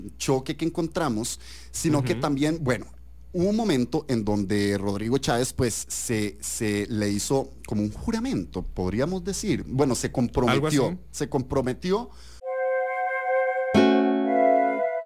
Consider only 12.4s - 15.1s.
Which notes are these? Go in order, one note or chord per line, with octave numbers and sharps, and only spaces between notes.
C5 F#5
A3 C#4 F#4
B4 E5 F5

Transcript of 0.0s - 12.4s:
choque que encontramos, sino que también, bueno, hubo un momento en donde Rodrigo Chávez pues se, se, le hizo como un juramento, podríamos decir. Bueno, se comprometió, se comprometió